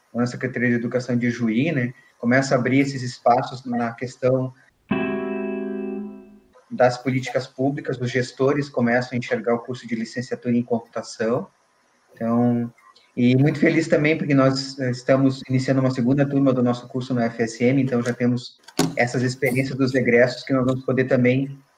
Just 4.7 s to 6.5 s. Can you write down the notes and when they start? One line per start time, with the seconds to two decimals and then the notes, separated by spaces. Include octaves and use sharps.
4.91 G#3 C4 E4 F#4 G4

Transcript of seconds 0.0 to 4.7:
na Secretaria de Educação de Juí, né? Começa a abrir esses espaços na questão